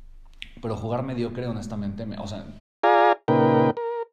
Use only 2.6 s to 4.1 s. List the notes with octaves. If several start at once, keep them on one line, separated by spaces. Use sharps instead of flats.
F4 G#4 D5 F5 G#5 A#5
A#2 C#3 D#4 A#4 B4 G5
A#4